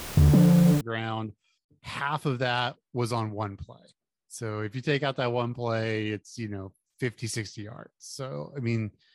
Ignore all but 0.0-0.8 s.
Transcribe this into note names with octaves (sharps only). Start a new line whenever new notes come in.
D#2 D3
F3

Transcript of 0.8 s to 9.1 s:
ground. Half of that was on one play. So if you take out that one play, it's you know 50, 60 yards. So I mean,